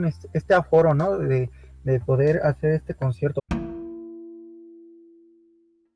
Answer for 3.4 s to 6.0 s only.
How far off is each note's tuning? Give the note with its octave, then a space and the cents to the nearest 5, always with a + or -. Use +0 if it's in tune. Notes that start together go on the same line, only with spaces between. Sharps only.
A#3 +0 E4 +35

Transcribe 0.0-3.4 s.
este, aforo, ¿no? De, poder hacer este concierto.